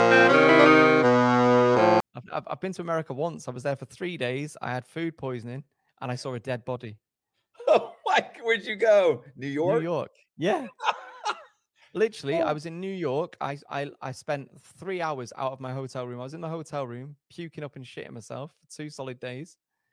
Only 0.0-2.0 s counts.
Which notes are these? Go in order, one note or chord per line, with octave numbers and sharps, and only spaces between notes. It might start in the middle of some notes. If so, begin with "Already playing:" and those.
Already playing: A#2 F3
C4
C3 D#3 C#4
E4
D4
D#4
B2
A2 F3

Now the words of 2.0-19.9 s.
I've, I've, I've been to America once. I was there for three days. I had food poisoning and I saw a dead body. Oh my! Where'd you go? New York? New York. Yeah. Literally, I was in New York. I, I I spent three hours out of my hotel room. I was in the hotel room, puking up and shitting myself for two solid days.